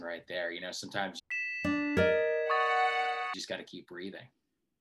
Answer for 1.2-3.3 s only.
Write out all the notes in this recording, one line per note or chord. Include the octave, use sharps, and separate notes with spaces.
B6 E7
D4
A#4 D5 D#5 G#6
F#5 C#6 D#6 A6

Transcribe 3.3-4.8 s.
you just got to keep breathing."